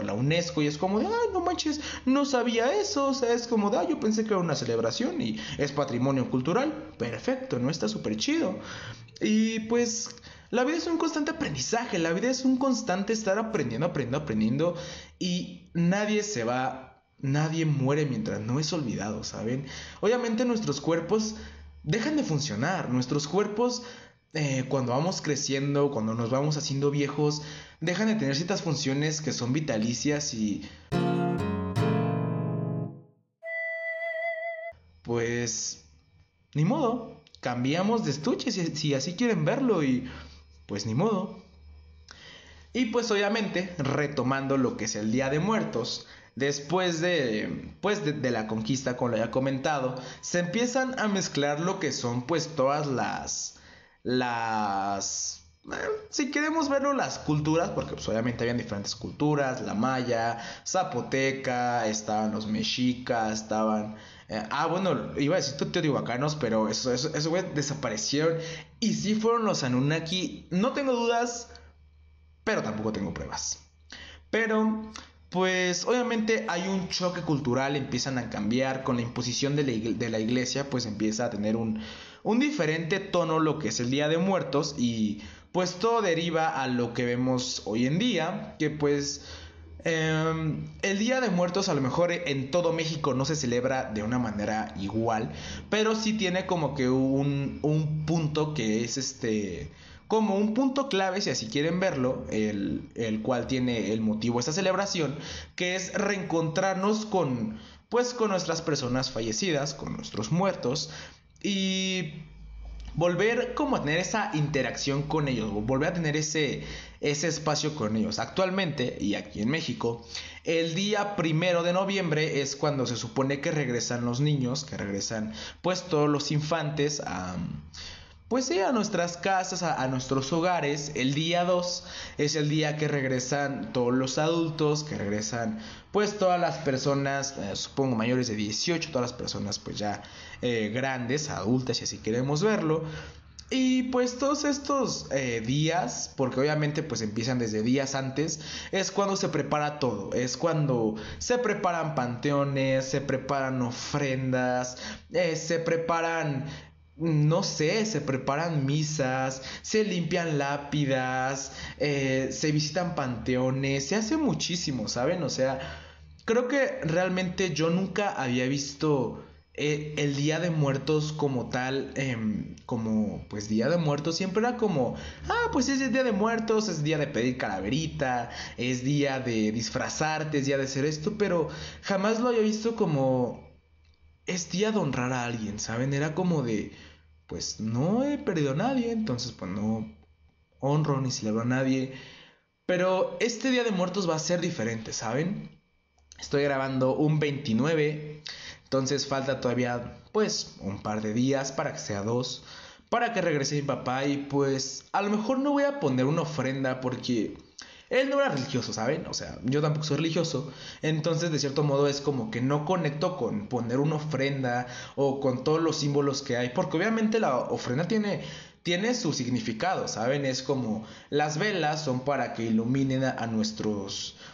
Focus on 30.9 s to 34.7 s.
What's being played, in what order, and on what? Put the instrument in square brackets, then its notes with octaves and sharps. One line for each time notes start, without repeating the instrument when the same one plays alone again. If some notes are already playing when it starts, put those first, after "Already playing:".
[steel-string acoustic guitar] C#3 F3 A#3
F#2 G#3
A#2 C#3 E3 F#3 G#3 A3
[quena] E5